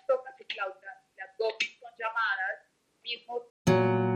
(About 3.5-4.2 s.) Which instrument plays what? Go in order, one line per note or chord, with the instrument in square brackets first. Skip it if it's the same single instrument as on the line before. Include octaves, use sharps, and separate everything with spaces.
[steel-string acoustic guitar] A#2 F#3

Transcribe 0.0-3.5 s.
toca su flauta, las gopis son llamadas, mismo